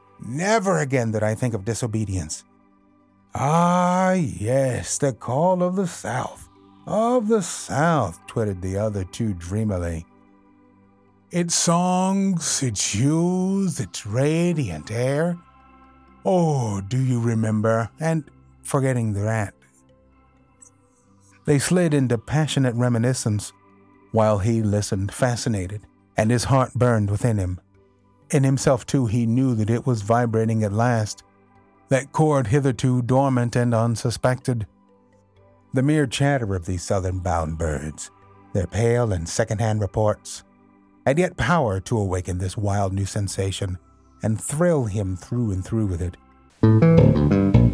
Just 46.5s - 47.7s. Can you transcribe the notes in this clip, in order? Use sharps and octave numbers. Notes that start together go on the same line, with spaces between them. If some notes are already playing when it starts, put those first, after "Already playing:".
A2
E3
D1
D2
G2
A#1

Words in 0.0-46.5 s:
Never again did I think of disobedience. Ah, yes, the call of the South. Of the South, twittered the other two dreamily. Its songs, its hues, its radiant air. Oh, do you remember? And forgetting the rat. They slid into passionate reminiscence while he listened, fascinated, and his heart burned within him. In himself, too, he knew that it was vibrating at last, that chord hitherto dormant and unsuspected. The mere chatter of these southern bound birds, their pale and second-hand reports, had yet power to awaken this wild new sensation and thrill him through and through with it.